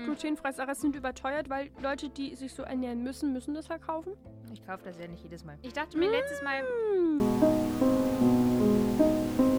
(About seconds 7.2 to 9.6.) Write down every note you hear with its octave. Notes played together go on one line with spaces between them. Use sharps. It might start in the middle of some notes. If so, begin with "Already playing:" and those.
Already playing: B2 G#3
D#4
C4
B2
G#3
D#4
C4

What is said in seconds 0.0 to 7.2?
glutenfreie Sachen sind überteuert, weil Leute, die sich so ernähren müssen, müssen das halt kaufen. Ich kaufe das ja nicht jedes Mal. Ich dachte mir letztes Mal, Mm.